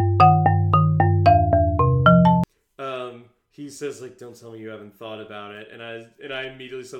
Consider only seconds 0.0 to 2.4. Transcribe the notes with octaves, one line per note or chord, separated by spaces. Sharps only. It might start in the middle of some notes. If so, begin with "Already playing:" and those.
Already playing: G2
D#3 F#5
G2
D#3
G2
E2 F5
E2
C3
F3
A5